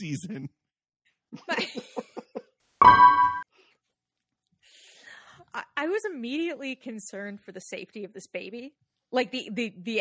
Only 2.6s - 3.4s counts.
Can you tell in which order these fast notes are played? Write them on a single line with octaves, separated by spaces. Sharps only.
C#6 B5 G6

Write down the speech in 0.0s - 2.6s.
season.